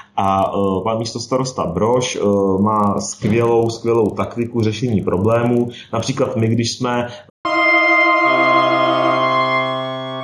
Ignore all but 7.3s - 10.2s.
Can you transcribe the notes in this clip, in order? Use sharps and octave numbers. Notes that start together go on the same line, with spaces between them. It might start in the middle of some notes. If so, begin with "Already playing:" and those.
E4 D#5 F5 C6
C3 C#6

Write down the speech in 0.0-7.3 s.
A eh, pan místo starosta Brož eh, má skvělou, skvělou taktiku řešení problémů. Například my, když jsme